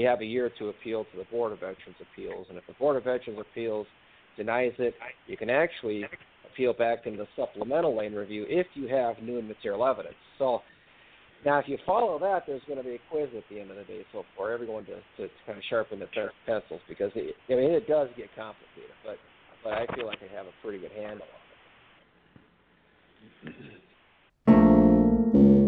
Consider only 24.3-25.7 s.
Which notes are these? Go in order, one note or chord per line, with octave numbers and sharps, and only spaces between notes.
A#1 A3 A#3
C#2